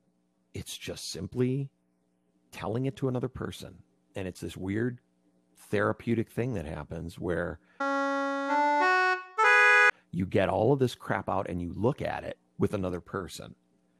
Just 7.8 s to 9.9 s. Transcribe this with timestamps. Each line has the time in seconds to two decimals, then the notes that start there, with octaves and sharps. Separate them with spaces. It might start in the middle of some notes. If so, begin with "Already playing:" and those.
Already playing: C#4
8.49 D4
8.80 F#4
9.38 A4
9.43 G#4 B4